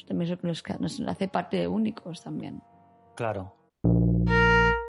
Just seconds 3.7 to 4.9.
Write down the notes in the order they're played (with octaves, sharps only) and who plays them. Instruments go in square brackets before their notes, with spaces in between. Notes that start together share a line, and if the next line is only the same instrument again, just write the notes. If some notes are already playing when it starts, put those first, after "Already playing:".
[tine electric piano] A#1
[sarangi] A#4